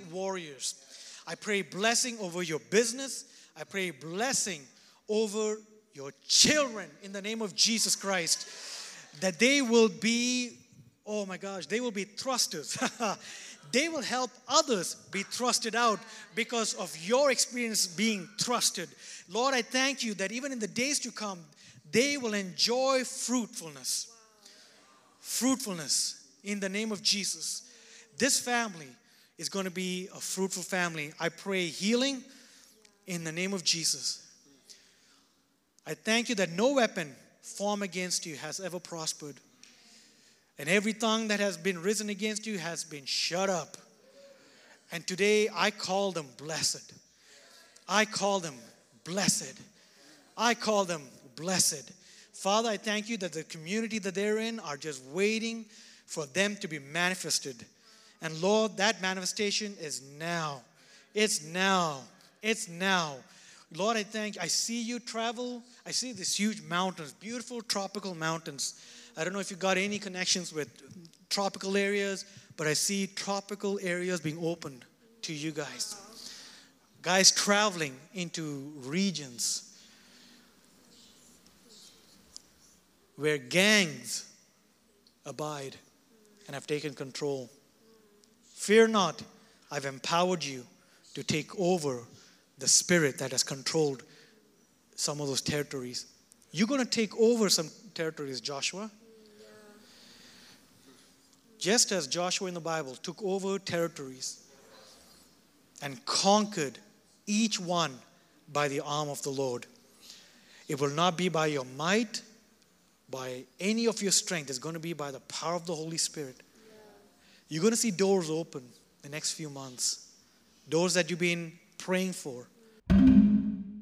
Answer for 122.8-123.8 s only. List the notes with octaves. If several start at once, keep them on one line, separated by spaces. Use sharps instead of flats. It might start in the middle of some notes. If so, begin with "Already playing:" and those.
G3
C4
G#3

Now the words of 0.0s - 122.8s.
warriors. I pray blessing over your business. I pray blessing over your children in the name of Jesus Christ that they will be, oh my gosh, they will be thrusters. they will help others be thrusted out because of your experience being trusted. Lord, I thank you that even in the days to come, they will enjoy fruitfulness. Fruitfulness in the name of Jesus. This family is going to be a fruitful family. I pray healing in the name of Jesus. I thank you that no weapon form against you has ever prospered. And every tongue that has been risen against you has been shut up. And today I call them blessed. I call them blessed. I call them blessed. Father, I thank you that the community that they're in are just waiting for them to be manifested. And Lord, that manifestation is now. It's now. It's now. Lord, I thank you. I see you travel. I see these huge mountains, beautiful tropical mountains. I don't know if you got any connections with tropical areas, but I see tropical areas being opened to you guys. Guys traveling into regions. Where gangs abide and have taken control. Fear not, I've empowered you to take over the spirit that has controlled some of those territories. You're going to take over some territories, Joshua. Just as Joshua in the Bible took over territories and conquered each one by the arm of the Lord. It will not be by your might, by any of your strength. It's going to be by the power of the Holy Spirit. You're going to see doors open the next few months. Doors that you've been praying for,